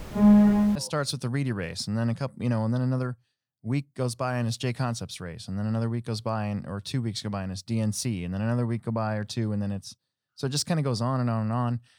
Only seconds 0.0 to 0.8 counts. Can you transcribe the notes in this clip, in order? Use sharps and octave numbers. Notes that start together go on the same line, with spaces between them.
D2 G#3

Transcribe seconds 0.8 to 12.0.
of starts with the Reedy race, and then a couple, you know, and then another week goes by and it's J Concepts race, and then another week goes by and or two weeks go by and it's DNC, and then another week go by or two, and then it's so it just kind of goes on and on and on.